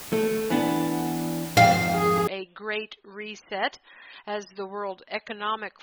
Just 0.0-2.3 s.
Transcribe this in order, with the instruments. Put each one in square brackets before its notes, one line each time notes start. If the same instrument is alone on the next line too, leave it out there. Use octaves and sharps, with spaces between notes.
[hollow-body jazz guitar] A3
E3 B3 D4
[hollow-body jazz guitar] F2 G#2 D#3 [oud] F5
[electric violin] G#4